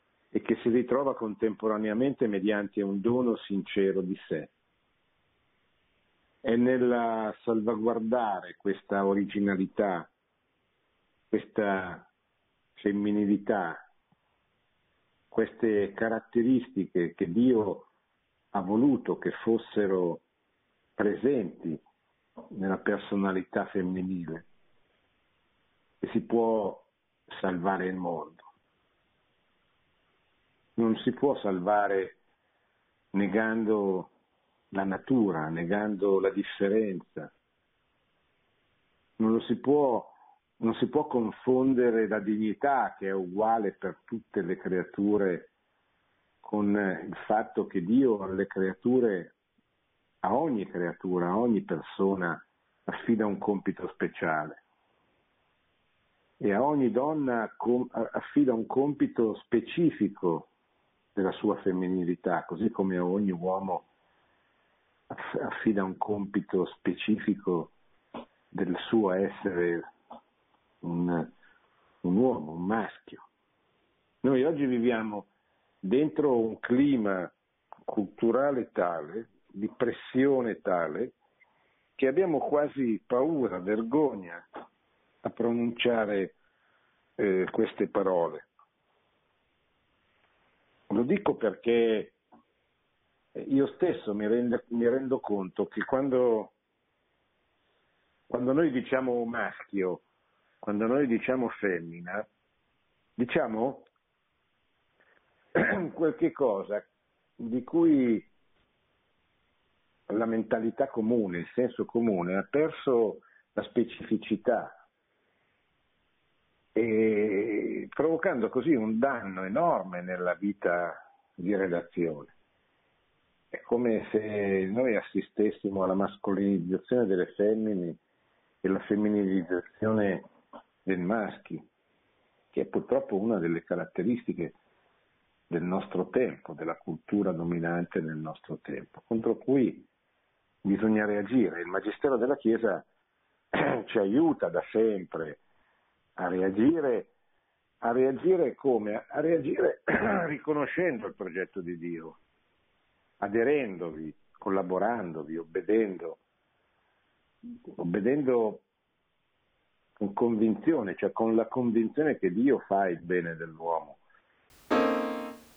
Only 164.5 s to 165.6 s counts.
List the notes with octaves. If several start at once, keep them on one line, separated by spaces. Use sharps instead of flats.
A#3 C4 C#4 D#4 A4